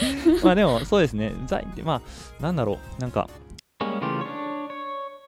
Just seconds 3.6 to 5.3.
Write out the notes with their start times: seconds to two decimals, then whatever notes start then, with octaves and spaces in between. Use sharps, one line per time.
3.81 G3 G#3 A#3 C#4
4.01 C#3 E3 A3 F4 G4
4.21 D4 C#5
4.70 C#5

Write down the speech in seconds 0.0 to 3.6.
まあでもそうですね。ザイってまあなんだろう。なんか